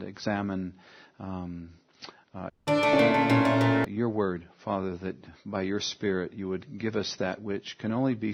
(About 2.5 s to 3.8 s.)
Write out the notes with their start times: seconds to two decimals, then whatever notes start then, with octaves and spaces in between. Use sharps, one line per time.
2.67 D3 D4
2.83 A3
2.93 C#4
2.98 A#2 A#3
3.14 A3
3.30 A#2 C#4
3.45 A3
3.61 A#2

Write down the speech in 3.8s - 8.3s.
your word, Father, that by your Spirit you would give us that which can only be